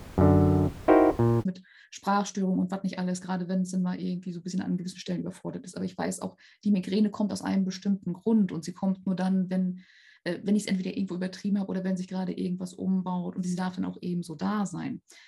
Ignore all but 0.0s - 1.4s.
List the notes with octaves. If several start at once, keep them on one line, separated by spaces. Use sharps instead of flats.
F#2 D3
D#4 E4 F#4 A#4 C5 G5
A#2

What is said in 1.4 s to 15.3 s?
mit Sprachstörung und was nicht alles, gerade wenn es immer irgendwie so ein bisschen an gewissen Stellen überfordert ist. Aber ich weiß auch, die Migräne kommt aus einem bestimmten Grund und sie kommt nur dann, wenn äh, wenn ich es entweder irgendwo übertrieben habe oder wenn sich gerade irgendwas umbaut und sie darf dann auch eben so da sein.